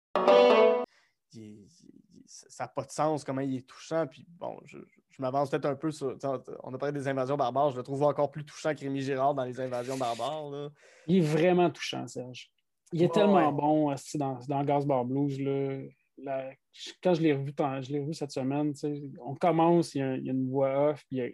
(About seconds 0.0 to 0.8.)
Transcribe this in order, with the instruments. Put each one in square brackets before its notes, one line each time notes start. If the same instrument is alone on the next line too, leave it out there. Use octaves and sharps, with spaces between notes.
[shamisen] F#3
[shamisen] G3 [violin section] B3
[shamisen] A3